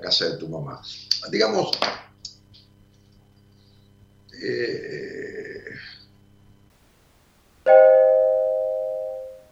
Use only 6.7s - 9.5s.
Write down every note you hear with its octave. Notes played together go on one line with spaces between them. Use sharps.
C5 D#5 G5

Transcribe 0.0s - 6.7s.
casa de tu mamá. Digamos, eh,